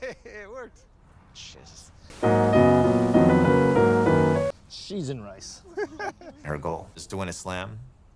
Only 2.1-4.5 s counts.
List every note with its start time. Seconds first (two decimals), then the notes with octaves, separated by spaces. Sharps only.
2.23 G#2 F#3 A#3 D#5
2.53 F#2 C#3 F#3 B3 D#5
2.84 A#2 F#3 B3
3.14 F2 D#3 F#3 B3 D#5
3.29 B4
3.44 C#3 F#3 A#3 B4
3.75 G#2 F#3 A#3 A#4
4.06 F#2 D#3 A#3 B4
4.35 C#5